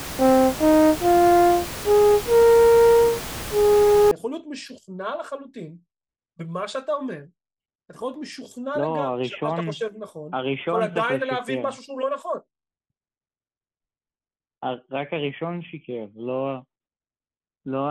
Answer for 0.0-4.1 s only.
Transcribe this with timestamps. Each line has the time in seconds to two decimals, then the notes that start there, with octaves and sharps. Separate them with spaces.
0.19 C4
0.61 D#4
1.03 F4
1.87 G#4
2.28 A#4
3.54 G#4